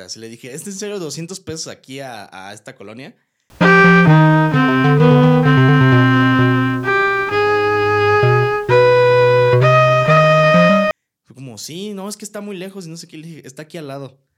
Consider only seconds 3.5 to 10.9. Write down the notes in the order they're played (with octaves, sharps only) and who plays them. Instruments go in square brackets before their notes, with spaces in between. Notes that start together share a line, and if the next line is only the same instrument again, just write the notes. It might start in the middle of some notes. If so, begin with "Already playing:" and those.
[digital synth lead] F3 [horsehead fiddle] G4
[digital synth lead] F3
[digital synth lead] D#3 [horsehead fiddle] D#4
[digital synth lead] D3 [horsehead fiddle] C4
[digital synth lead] C3
D3
[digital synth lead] D#3 [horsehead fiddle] B3
[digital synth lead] D3
D#3
[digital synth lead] D3 [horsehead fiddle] C4
[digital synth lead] C3
D3
C3
B2
B2
[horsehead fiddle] G4
[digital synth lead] G#2 [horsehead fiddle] G#4
[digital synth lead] B2
[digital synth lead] B2 [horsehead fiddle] B4
[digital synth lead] B2
[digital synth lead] C3 [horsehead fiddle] D#5
[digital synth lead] D#3 [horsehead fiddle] D#5
[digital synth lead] F3
G3